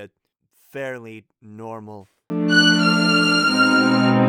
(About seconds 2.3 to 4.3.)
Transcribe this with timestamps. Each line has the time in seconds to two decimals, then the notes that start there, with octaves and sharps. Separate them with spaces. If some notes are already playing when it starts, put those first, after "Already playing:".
Already playing: F3 A3 D4
2.51 F#6
2.83 F6
3.48 B2 G#3 C4 D#4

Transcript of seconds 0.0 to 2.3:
a fairly normal